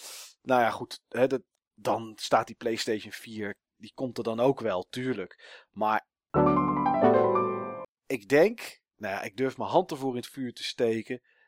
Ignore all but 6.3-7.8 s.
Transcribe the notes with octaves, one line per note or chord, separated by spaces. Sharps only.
D2 D3 F#3 B3 D4 E6
D6
C6
C6
B5
G5
E5
A2 G3 B3 F#4 A4 D5
C5
B5
D6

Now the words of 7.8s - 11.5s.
ik denk... Nou ja, ik durf mijn hand ervoor in het vuur te steken.